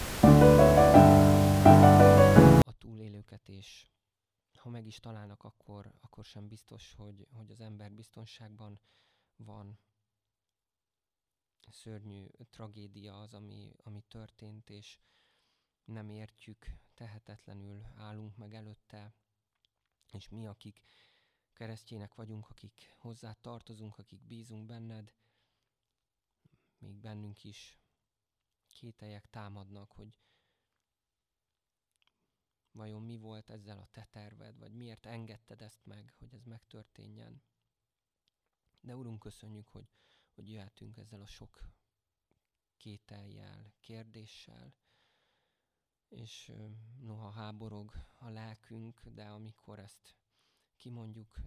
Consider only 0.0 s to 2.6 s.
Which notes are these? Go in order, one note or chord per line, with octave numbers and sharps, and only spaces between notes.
D2 D3 D5 F#5
B4 D5
C#5 E5
D5 F#5
G2 D3 E5 G5
G2 D3 E5 G5
D5 F#5
B4 D5
C#5
D2 C#3 E3 B4